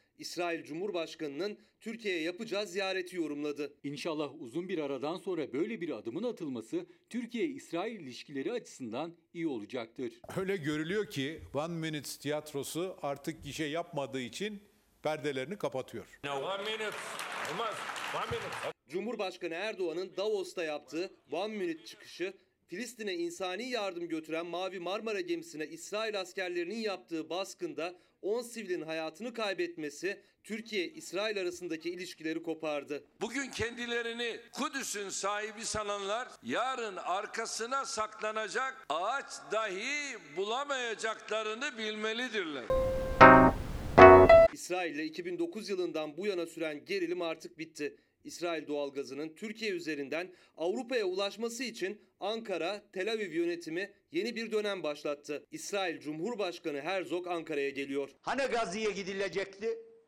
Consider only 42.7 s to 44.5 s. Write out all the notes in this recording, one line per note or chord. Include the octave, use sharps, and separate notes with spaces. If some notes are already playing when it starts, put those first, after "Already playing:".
Already playing: C5
C3 F#3 C4 D#4 F#4
F#2 F#3 B3 F#4 E5
E5